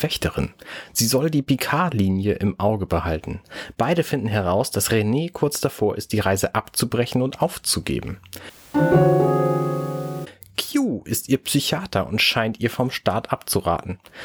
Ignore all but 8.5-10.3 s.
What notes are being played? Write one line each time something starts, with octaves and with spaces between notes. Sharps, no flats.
E3 C4 D4
D3 E3 F3 F#4 C#5
C4 G#4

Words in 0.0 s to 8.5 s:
Wächterin. Sie soll die Picard-Linie im Auge behalten. Beide finden heraus, dass René kurz davor ist, die Reise abzubrechen und aufzugeben.